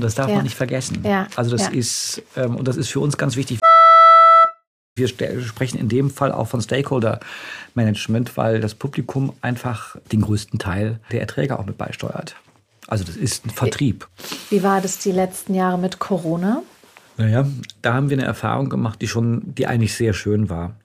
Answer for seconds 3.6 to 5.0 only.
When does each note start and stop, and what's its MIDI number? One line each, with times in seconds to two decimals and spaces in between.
3.63 4.44 76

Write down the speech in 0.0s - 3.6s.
Das darf ja. man nicht vergessen. Ja. Also das ja. ist ähm, und das ist für uns ganz wichtig.